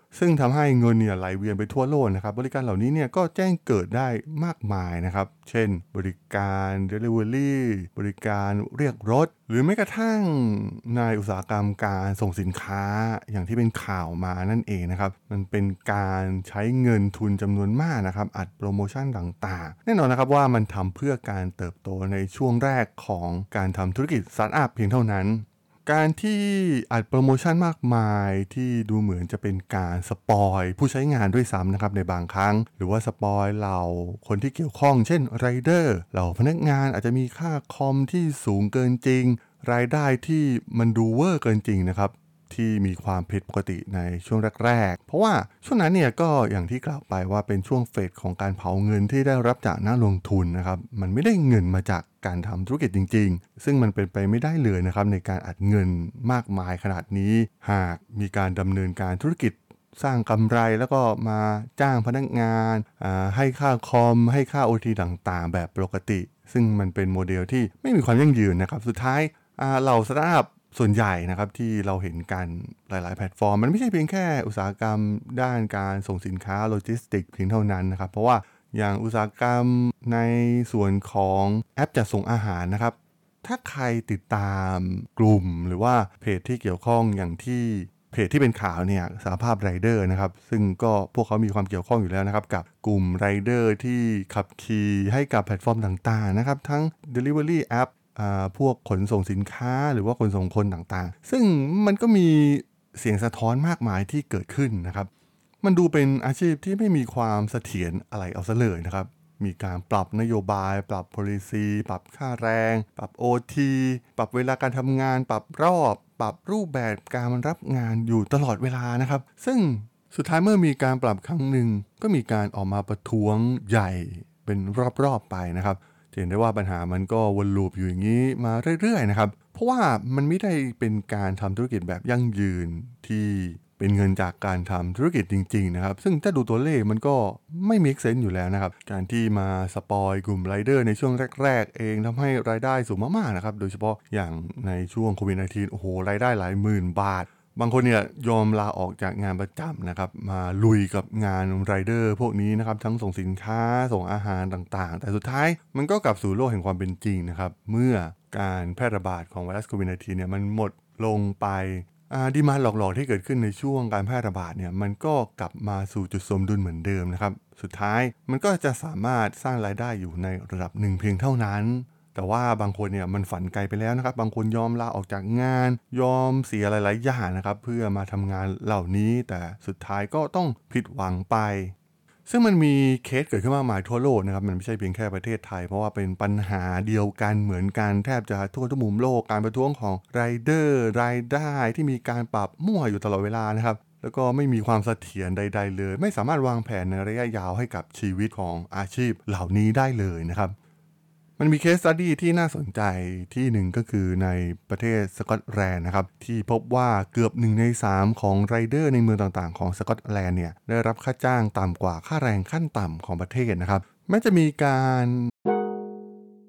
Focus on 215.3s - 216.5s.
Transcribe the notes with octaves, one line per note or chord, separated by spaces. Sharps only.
G#3 F#4 G#4 A#4 F#5